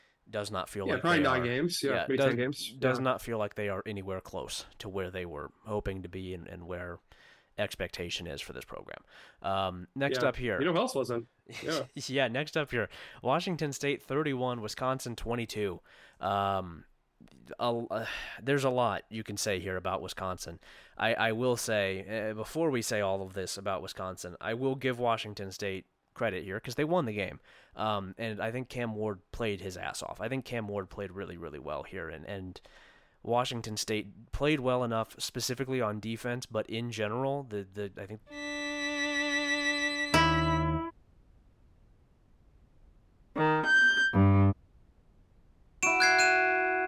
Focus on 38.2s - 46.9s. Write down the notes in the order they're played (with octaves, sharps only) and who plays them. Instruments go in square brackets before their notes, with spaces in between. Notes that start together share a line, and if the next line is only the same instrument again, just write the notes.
[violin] D4 B6
[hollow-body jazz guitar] D#2 [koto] E4
[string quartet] D#3
G6
G2
[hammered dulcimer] E4 F#4 [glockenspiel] D7 E7
[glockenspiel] F#6 G#6 C7
F#6 D#7 E7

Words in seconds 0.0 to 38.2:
does not feel yeah, like probably nine are, games. Yeah, yeah does, games. Does yeah. not feel like they are anywhere close to where they were hoping to be and, and where expectation is for this program. Um, next yeah. up here, you know who else wasn't? Yeah. yeah. Next up here, Washington State 31, Wisconsin 22. Um, a, uh, there's a lot you can say here about Wisconsin. I, I will say, uh, before we say all of this about Wisconsin, I will give Washington State credit here because they won the game. Um, and I think Cam Ward played his ass off. I think Cam Ward played really, really well here. And, and Washington State played well enough, specifically on defense, but in general, the, the I think